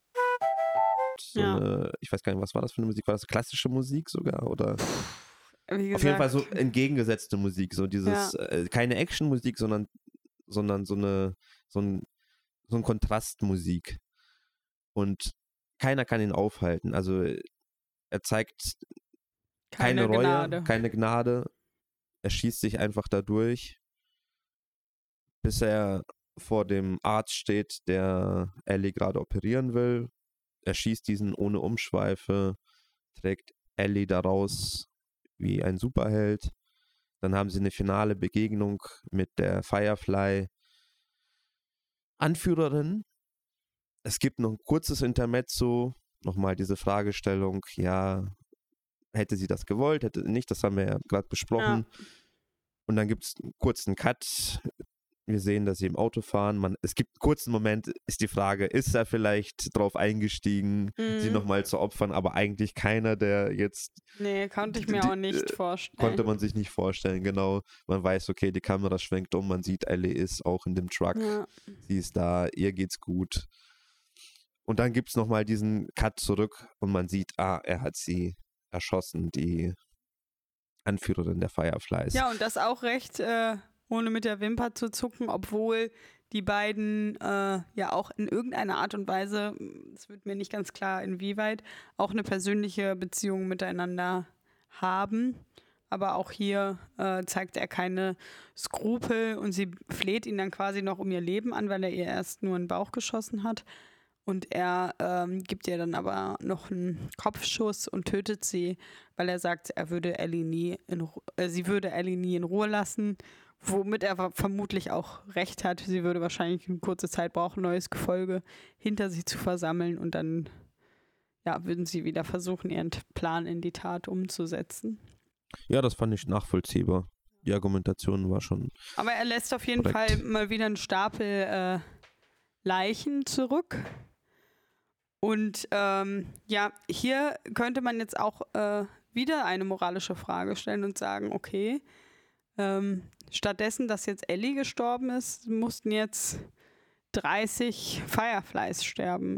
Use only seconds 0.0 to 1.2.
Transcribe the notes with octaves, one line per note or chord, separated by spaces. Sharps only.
B4
E5 G5
E5
G5 A5
C5